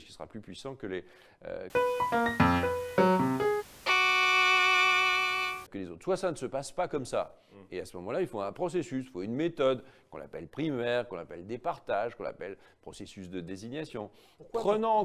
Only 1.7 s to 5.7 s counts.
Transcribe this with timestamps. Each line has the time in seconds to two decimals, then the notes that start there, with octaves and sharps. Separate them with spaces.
1.75 B4
2.00 B5
2.12 A#3
2.26 A#6
2.40 F2
2.63 B4
2.98 F#3
3.19 C3
3.40 G#4
3.86 F#4 D6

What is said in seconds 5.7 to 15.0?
que les autres. Soit ça ne se passe pas comme ça. Mm. Et à ce moment-là, il faut un processus, il faut une méthode qu'on appelle primaire, qu'on appelle des partages, qu'on appelle processus de désignation. Prenant en